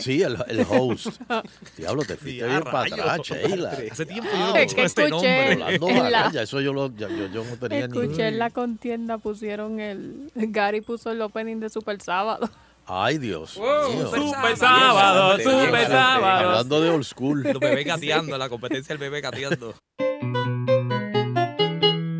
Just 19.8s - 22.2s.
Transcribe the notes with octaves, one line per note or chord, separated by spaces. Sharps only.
D4 C5
B2
B4
B2
B2 C5
G#3 B4
B2 G#4
D4 F4
E3 G#4
E3 G#4